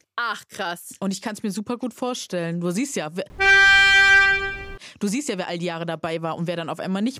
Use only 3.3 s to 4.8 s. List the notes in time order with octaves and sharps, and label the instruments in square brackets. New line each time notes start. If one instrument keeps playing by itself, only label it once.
[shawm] G4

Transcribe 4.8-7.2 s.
du siehst ja, wer all die Jahre dabei war und wer dann auf einmal nicht